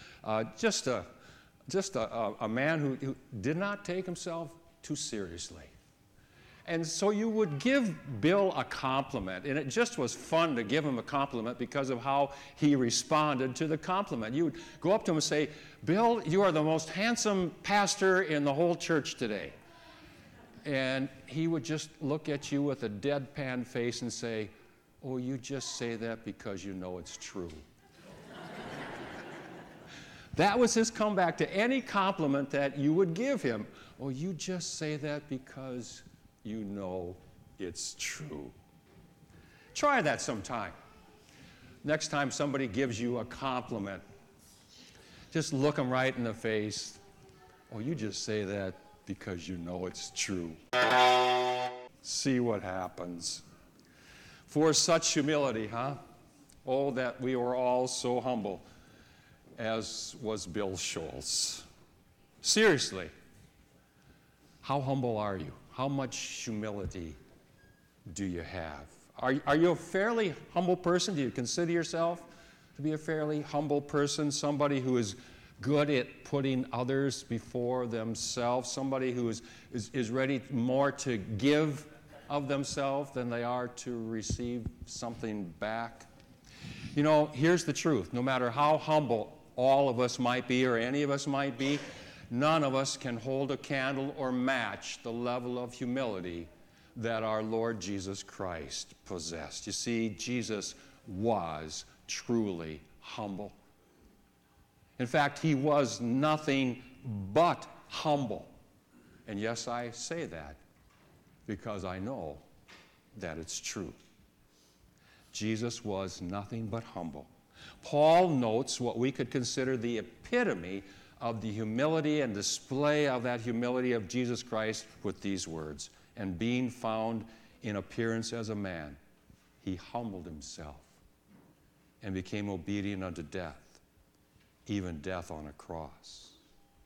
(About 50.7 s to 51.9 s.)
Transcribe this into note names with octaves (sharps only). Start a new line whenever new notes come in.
B2
A2
B2